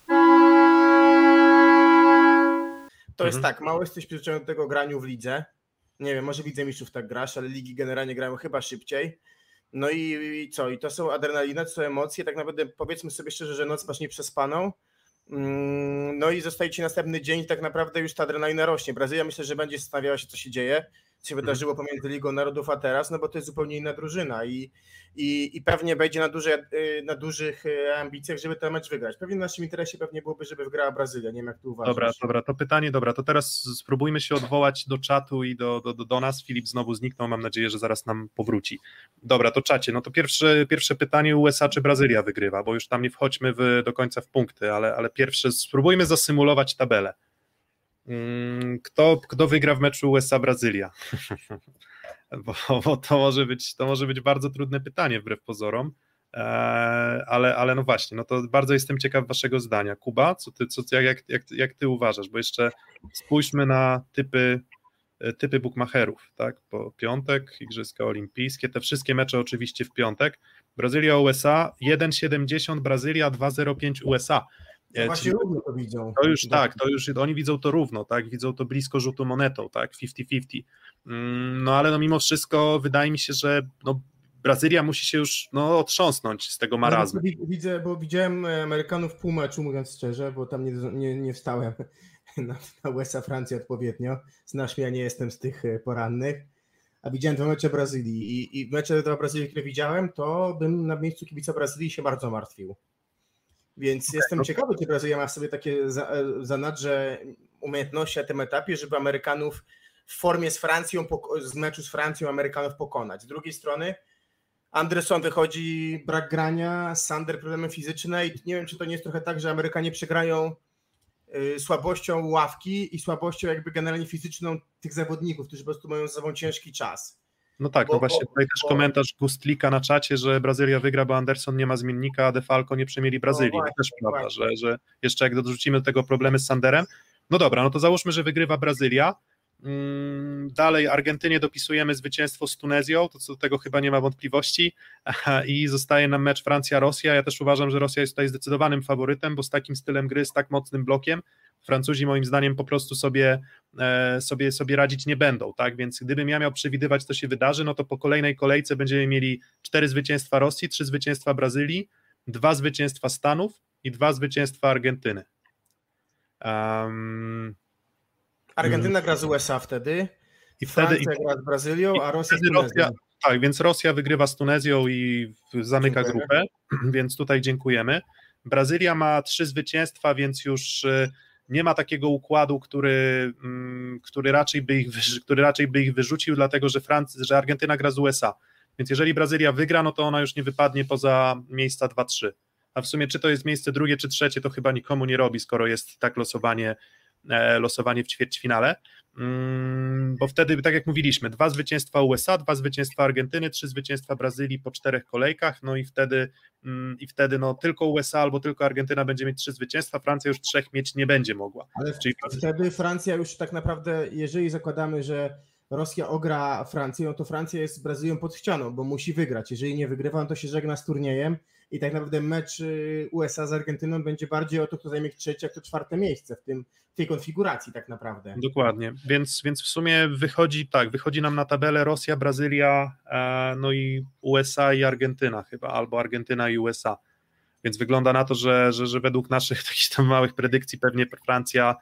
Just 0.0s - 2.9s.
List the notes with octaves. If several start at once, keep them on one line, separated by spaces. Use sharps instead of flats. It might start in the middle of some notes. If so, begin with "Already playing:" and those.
C#4 E4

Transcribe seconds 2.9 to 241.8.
to mhm. jest tak, mało jesteś przyzwyczajony do tego graniu w lidze. Nie wiem, może w Lidze Mistrzów tak grasz, ale ligi generalnie grają chyba szybciej. No i, i co? I to są adrenalina, to są emocje. Tak naprawdę powiedzmy sobie szczerze, że noc masz nieprzespaną. Mm, no i zostaje ci następny dzień, tak naprawdę już ta adrenalina rośnie. Brazylia myślę, że będzie zastanawiała się, co się dzieje się wydarzyło pomiędzy Ligą Narodów a teraz, no bo to jest zupełnie inna drużyna i, i, i pewnie będzie na, duże, y, na dużych y, ambicjach, żeby ten mecz wygrać. Pewnie w naszym interesie pewnie byłoby, żeby wygrała Brazylia, nie wiem jak tu uważasz. Dobra, dobra, to pytanie, dobra, to teraz spróbujmy się odwołać do czatu i do, do, do, do nas. Filip znowu zniknął, mam nadzieję, że zaraz nam powróci. Dobra, to czacie, no to pierwsze, pierwsze pytanie USA czy Brazylia wygrywa, bo już tam nie wchodźmy w, do końca w punkty, ale, ale pierwsze, spróbujmy zasymulować tabelę. Mm, kto, kto wygra w meczu USA-Brazylia? bo, bo to, może być, to może być bardzo trudne pytanie wbrew pozorom, e, ale, ale no właśnie, no to bardzo jestem ciekaw waszego zdania. Kuba, co ty, co, jak, jak, jak ty uważasz? Bo jeszcze spójrzmy na typy, e, typy bookmacherów, tak? Po piątek, Igrzyska Olimpijskie, te wszystkie mecze oczywiście w piątek. Brazylia USA 1,70, Brazylia 2,05 USA. No właśnie Czyli równo to widzą. To już tak, to już oni widzą to równo, tak, widzą to blisko rzutu monetą, tak, 50-50. Mm, no ale no mimo wszystko wydaje mi się, że no, Brazylia musi się już no, otrząsnąć z tego marazmu. No, widzę, bo widziałem Amerykanów pół meczu, mówiąc szczerze, bo tam nie, nie, nie wstałem na, na USA Francji odpowiednio. Znasz mnie, ja nie jestem z tych e, porannych. A widziałem dwa mecze Brazylii i, i mecze dla Brazylii, które widziałem, to bym na miejscu kibica Brazylii się bardzo martwił. Więc okay, jestem okay. ciekawy, czy Brazylia ma w sobie takie zanadrze umiejętności na tym etapie, żeby Amerykanów w formie z Francją, z meczu z Francją Amerykanów pokonać. Z drugiej strony Anderson wychodzi brak grania, Sander problemy fizyczne i nie wiem, czy to nie jest trochę tak, że Amerykanie przegrają y, słabością ławki i słabością jakby generalnie fizyczną tych zawodników, którzy po prostu mają za sobą ciężki czas. No tak, no bo, no właśnie tutaj też bo, komentarz Gustlika na czacie, że Brazylia wygra, bo Anderson nie ma zmiennika, a Defalco nie przemieli Brazylii. No właśnie, też prawda, że, że jeszcze jak dorzucimy do tego problemy z Sanderem. No dobra, no to załóżmy, że wygrywa Brazylia. Mm, dalej Argentynie dopisujemy zwycięstwo z Tunezją, to co do tego chyba nie ma wątpliwości i zostaje nam mecz Francja-Rosja. Ja też uważam, że Rosja jest tutaj zdecydowanym faworytem, bo z takim stylem gry, z tak mocnym blokiem Francuzi moim zdaniem po prostu sobie, e, sobie, sobie radzić nie będą, tak, więc gdybym ja miał przewidywać, co się wydarzy, no to po kolejnej kolejce będziemy mieli cztery zwycięstwa Rosji, trzy zwycięstwa Brazylii, dwa zwycięstwa Stanów i dwa zwycięstwa Argentyny. Um, Argentyna gra z USA wtedy, i wtedy Francja gra z Brazylią, a Rosja z Tunezją. Tak, więc Rosja wygrywa z Tunezją i zamyka Dziękuję. grupę, więc tutaj dziękujemy. Brazylia ma trzy zwycięstwa, więc już e, nie ma takiego układu, który, mm, który, raczej, by ich, który raczej by ich wyrzucił, dlatego że, Franc- że Argentyna gra z USA. Więc jeżeli Brazylia wygra, no to ona już nie wypadnie poza miejsca 2-3. A w sumie, czy to jest miejsce drugie czy trzecie, to chyba nikomu nie robi, skoro jest tak losowanie, losowanie w ćwierćfinale. Mm, bo wtedy, tak jak mówiliśmy, dwa zwycięstwa USA, dwa zwycięstwa Argentyny, trzy zwycięstwa Brazylii po czterech kolejkach, no i wtedy, mm, i wtedy no, tylko USA albo tylko Argentyna będzie mieć trzy zwycięstwa, Francja już trzech mieć nie będzie mogła. Ale Czyli... wtedy Francja już tak naprawdę, jeżeli zakładamy, że Rosja ogra Francję, no to Francja jest z Brazylią pod ścianą, bo musi wygrać. Jeżeli nie wygrywa, no to się żegna z turniejem i tak naprawdę mecz y, USA z Argentyną będzie bardziej o to, kto zajmie trzecie, a kto czwarte miejsce w, tym, w tej konfiguracji tak naprawdę. Dokładnie, więc, więc w sumie wychodzi tak, wychodzi nam na tabelę Rosja, Brazylia, e, no i USA i Argentyna chyba, albo Argentyna i USA. Więc wygląda na to, że, że, że według naszych takich tam małych predykcji pewnie Francja,